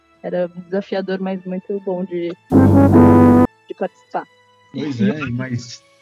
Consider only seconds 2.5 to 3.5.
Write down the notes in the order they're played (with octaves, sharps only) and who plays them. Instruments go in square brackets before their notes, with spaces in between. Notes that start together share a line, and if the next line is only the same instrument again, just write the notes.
[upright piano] G1 G2 E3 G#3 [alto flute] C4
[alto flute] C#4
[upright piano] G1 G2 E3 G#3 [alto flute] B3